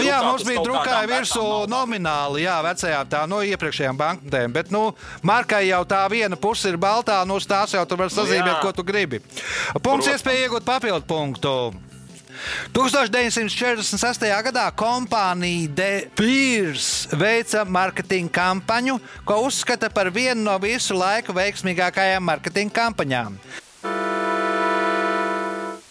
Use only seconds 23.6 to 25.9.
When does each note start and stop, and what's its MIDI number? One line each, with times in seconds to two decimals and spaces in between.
23.84 25.75 55
23.84 25.75 64
23.84 25.75 65
23.84 25.75 69
23.84 25.75 71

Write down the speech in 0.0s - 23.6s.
Nu, jā, mums bija drukāja virsū nomināli, jā, vecajām tā no iepriekšējām banknotēm. Bet, nu, markai jau tā viena puse ir baltā, no tās jau tur var sazīmēt, jā. ko tu gribi. Punkts, Protams. iespēja iegūt papildu punktu. 1946. gadā kompānija De Beers veica marketinga kampaņu, ko uzskata par vienu no visu laiku veiksmīgākajām marketinga kampaņām.